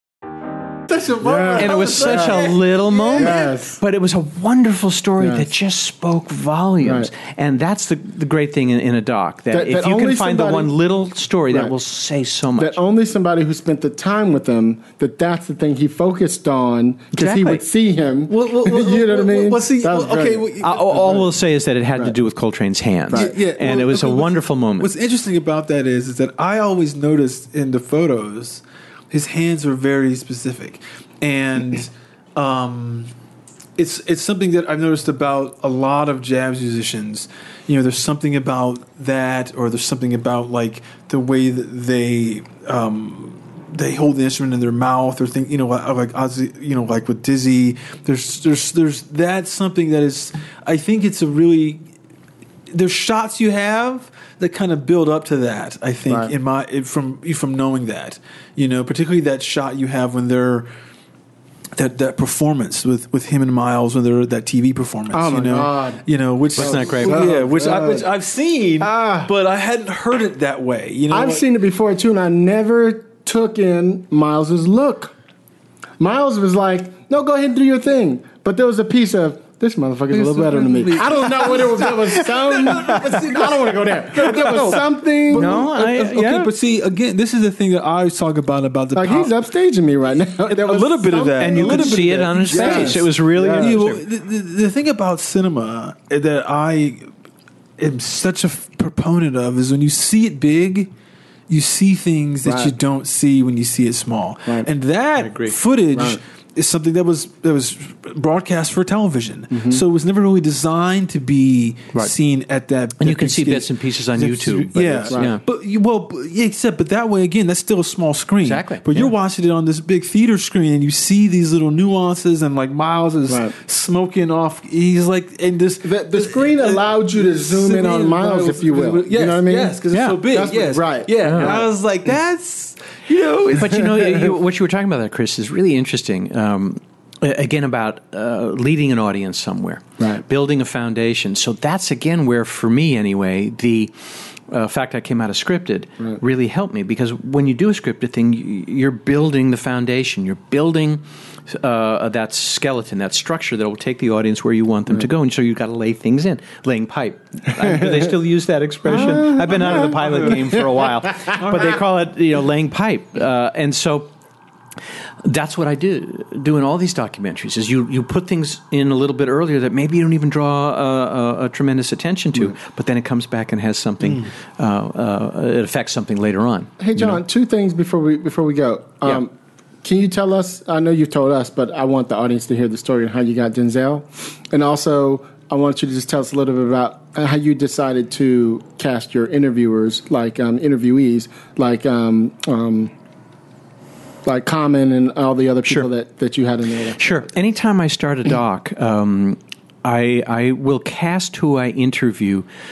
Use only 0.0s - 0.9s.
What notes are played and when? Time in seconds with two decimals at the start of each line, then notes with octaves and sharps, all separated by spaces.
0.22 D#2 G4
0.41 D#3 G3 C4 D#4
0.60 D#2